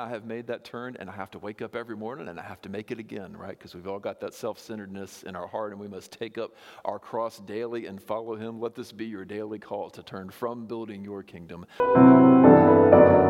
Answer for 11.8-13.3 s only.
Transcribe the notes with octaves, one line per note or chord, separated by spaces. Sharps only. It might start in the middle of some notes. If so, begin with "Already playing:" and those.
Already playing: B4
C3 F#3 C4 E4
G2 E3 B3 D4 A4
B4
F#2 D3 F#3 B3 D5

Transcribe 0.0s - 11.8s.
I have made that turn, and I have to wake up every morning and I have to make it again, right? Because we've all got that self centeredness in our heart, and we must take up our cross daily and follow Him. Let this be your daily call to turn from building your kingdom